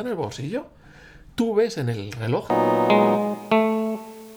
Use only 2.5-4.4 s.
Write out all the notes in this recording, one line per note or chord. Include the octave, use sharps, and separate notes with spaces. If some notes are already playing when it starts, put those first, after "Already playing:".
Already playing: A#2 F#3 B3 D#4
G#3
A3